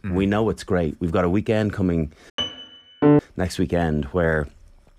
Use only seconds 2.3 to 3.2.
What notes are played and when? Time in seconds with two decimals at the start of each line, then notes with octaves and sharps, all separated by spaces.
2.38 F#7
3.02 D3